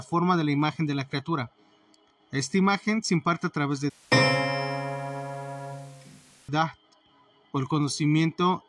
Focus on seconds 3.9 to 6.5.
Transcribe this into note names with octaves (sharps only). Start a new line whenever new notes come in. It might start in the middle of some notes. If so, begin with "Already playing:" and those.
C#3 C4